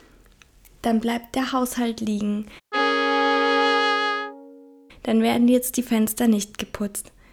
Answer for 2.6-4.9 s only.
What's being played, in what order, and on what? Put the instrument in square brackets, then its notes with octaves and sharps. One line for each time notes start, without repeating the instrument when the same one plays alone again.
[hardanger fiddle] C#4 A#4 [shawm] G#4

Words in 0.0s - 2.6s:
Dann bleibt der Haushalt liegen.